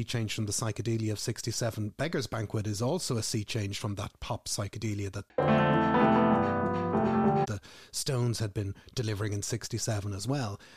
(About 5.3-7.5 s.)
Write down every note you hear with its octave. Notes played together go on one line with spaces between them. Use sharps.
F2 D3 F3 C4
A3
A3
F2 E3
B3
F2 C3 E3 A3
B3
G2 E3
G2 F3
F2 C3 F3 A3
G3
A3
D3 F3 G3